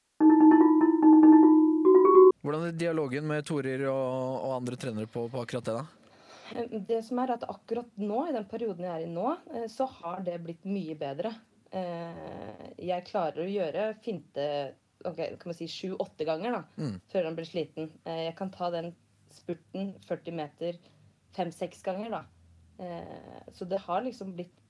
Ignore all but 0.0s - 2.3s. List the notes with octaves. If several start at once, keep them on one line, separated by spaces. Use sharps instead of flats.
D#4
E4
D#4
E4
F4
E4
D#4
D#4
D#4
E4
F4
F#4
F4
G4
F#4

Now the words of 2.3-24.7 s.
Hvordan er dialogen med Torir og, og andre trenere på, på akkurat det, da? Eh, Det som er at akkurat nå, i den perioden jeg er i nå, eh, så har det blitt mye bedre. Eh, Jeg klarer å gjøre finte ok, kan man si sju-åtte ganger da, før han blir sliten. Eh, Jeg kan ta den spurten 40 meter fem-seks ganger. da. Eh, Så det har liksom blitt